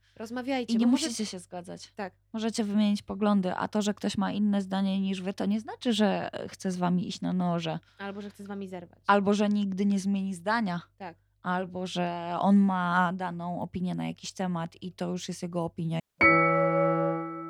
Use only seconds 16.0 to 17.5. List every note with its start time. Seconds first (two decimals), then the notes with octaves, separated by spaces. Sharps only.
16.21 E3 E4 C#5 E6 B6 C#7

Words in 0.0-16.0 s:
Rozmawiajcie. I nie może- musicie się zgadzać. Tak. Możecie wymienić poglądy, a to, że ktoś ma inne zdanie niż wy, to nie znaczy, że chce z wami iść na noże. Albo, że chcę z wami zerwać. Albo, że nigdy nie zmieni zdania. Tak. Albo, że on ma daną opinię na jakiś temat i to już jest jego opinia